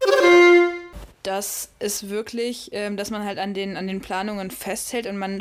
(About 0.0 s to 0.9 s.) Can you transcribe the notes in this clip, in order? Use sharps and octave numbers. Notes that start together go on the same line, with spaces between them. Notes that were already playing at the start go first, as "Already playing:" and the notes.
C5
G4
C#5
C5
F4